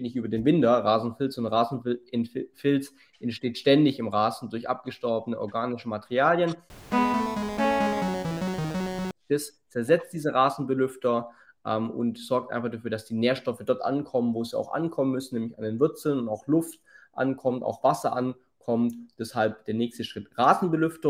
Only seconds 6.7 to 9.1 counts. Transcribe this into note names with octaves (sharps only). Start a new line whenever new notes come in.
G#3 B3
A3
G#3
A3 C#4
G#3
F#3
E3
F#3
D#3
F#3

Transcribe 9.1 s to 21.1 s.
Das zersetzt diese Rasenbelüfter ähm, und sorgt einfach dafür, dass die Nährstoffe dort ankommen, wo sie auch ankommen müssen, nämlich an den Wurzeln und auch Luft ankommt, auch Wasser ankommt kommt. Deshalb der nächste Schritt Rasenbelüfter.